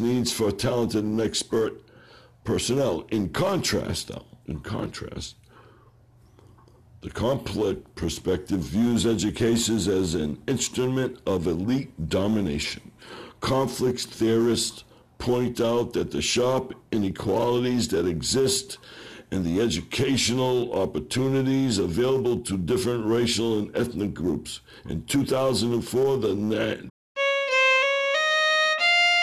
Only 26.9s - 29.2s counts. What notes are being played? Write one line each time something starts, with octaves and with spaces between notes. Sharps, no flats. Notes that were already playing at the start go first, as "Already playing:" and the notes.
C#5
C5
C#5
D#5
F5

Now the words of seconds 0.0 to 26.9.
needs for talented and expert personnel. In contrast, though, in contrast, the conflict perspective views education as an instrument of elite domination. Conflict theorists point out that the sharp inequalities that exist in the educational opportunities available to different racial and ethnic groups. In 2004, the, na-